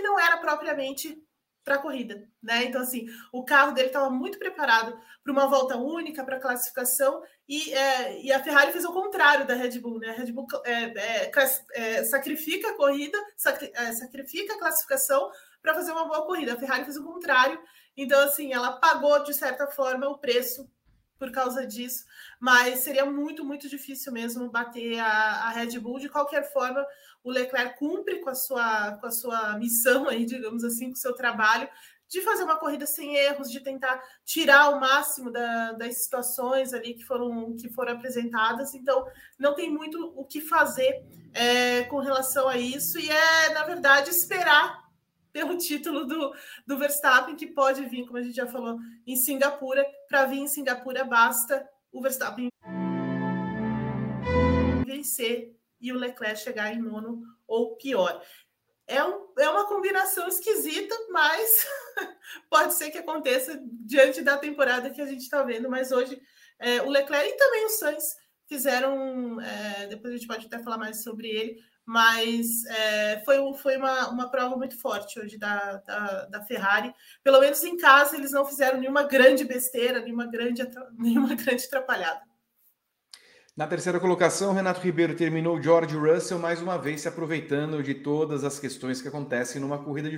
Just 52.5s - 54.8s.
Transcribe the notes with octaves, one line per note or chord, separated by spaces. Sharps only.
C3 F#3 C4 E4 A4
D2 C3 G3
E2 B2 A3 C4 B4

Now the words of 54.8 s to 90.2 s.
vencer e o Leclerc chegar em nono ou pior. É, um, é uma combinação esquisita, mas pode ser que aconteça diante da temporada que a gente está vendo. Mas hoje é, o Leclerc e também o Sainz fizeram. É, depois a gente pode até falar mais sobre ele, mas é, foi, foi uma, uma prova muito forte hoje da, da, da, Ferrari. Pelo menos em casa, eles não fizeram nenhuma grande besteira, nenhuma grande, nenhuma grande atrapalhada. Na terceira colocação, Renato Ribeiro terminou George Russell mais uma vez se aproveitando de todas as questões que acontecem numa corrida de